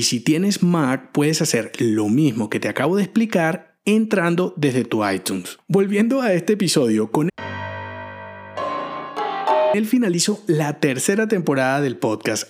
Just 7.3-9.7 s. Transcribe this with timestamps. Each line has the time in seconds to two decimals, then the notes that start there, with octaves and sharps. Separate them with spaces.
7.38 G1
8.57 F2 D3 C#5 C6
9.17 F2 A3 G4 G#4
9.47 D2 F#4 G4 D#5 A5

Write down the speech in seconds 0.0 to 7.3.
si tienes Mac puedes hacer lo mismo que te acabo de explicar entrando desde tu iTunes. Volviendo a este episodio, con